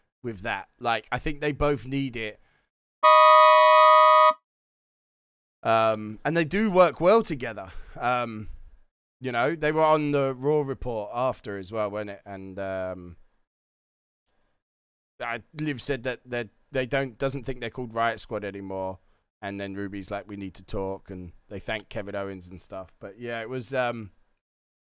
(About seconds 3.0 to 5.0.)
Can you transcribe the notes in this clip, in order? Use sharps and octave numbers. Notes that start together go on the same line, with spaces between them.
D#5 B5 C#6 D#6